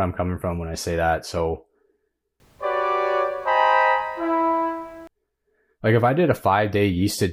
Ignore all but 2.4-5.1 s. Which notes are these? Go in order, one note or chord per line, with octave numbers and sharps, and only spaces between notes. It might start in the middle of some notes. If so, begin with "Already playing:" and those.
F#4 G4 B4 C#5 D5
C5 D#5 G5 G#5 A#5 B5
E4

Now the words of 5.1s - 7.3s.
like if I did a five day yeasted